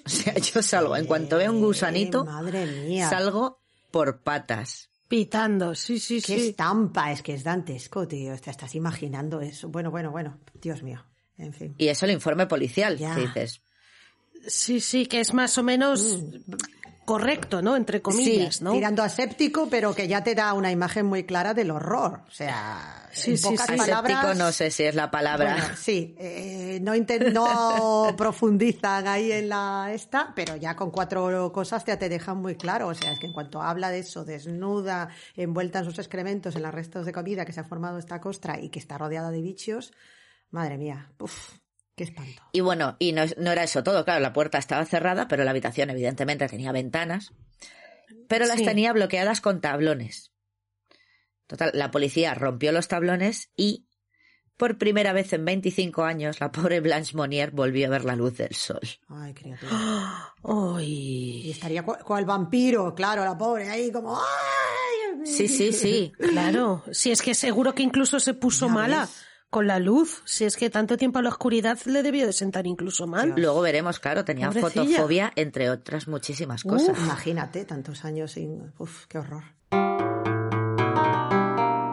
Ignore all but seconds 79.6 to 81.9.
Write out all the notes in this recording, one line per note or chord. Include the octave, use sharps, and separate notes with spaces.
G3 F4
A2
A2
A2
B2 E4
D#4
B2
D4
G3 E4
A#3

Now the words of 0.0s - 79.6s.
O sea, yo salgo, en cuanto veo un gusanito, Madre mía. salgo por patas. Pitando, sí, sí, Qué sí. estampa, es que es dantesco, tío. Te estás imaginando eso. Bueno, bueno, bueno. Dios mío. En fin. Y eso el informe policial, Ya. que dices. Sí, sí, que es más o menos correcto, ¿no? Entre comillas, Sí, ¿no? Tirando aséptico, pero que ya te da una imagen muy clara del horror. O sea, Sí, en sí, pocas sí. palabras. Aséptico no sé si es la palabra. Bueno, sí, eh, no, no profundizan ahí en la esta, pero ya con cuatro cosas ya te dejan muy claro. O sea, es que en cuanto habla de eso, desnuda, envuelta en sus excrementos, en los restos de comida que se ha formado esta costra y que está rodeada de bichos, madre mía, uf, qué espanto. Y bueno, y no, no era eso todo, claro, la puerta estaba cerrada, pero la habitación evidentemente tenía ventanas, pero las Sí. tenía bloqueadas con tablones. Total, la policía rompió los tablones y por primera vez en 25 años la pobre Blanche Monnier volvió a ver la luz del sol. Ay, criatura. Y Ay, estaría cu- cual vampiro, claro, la pobre, ahí como, ¡ay! Sí, sí, sí. claro. Si es que seguro que incluso se puso mala. Con la luz. Si es que tanto tiempo a la oscuridad le debió de sentar incluso mal. Luego veremos, claro, tenía Pobrecilla. fotofobia, entre otras muchísimas cosas. Imagínate, tantos años sin, uf, qué horror.